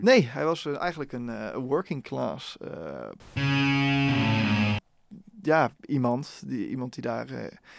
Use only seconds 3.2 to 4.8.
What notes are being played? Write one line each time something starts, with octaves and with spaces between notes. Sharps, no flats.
C#3
B2
A2
G#2